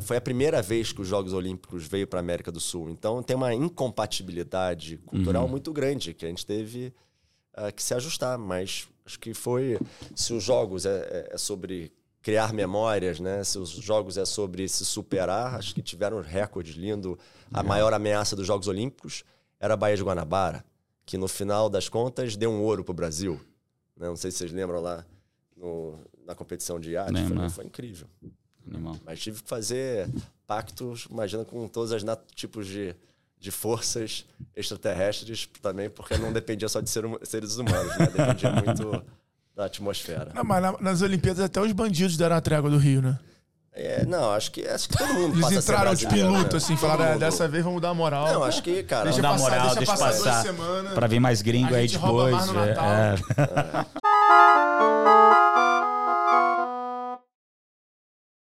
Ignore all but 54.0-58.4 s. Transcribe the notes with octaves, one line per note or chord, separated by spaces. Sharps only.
G#4 A5
B5
A5
F4 B5
A5
B5
D4 A5
A3 C#6
G#4 B5
F4 B5
B3 D6
G#4
F4
D6
B3 C#6
B3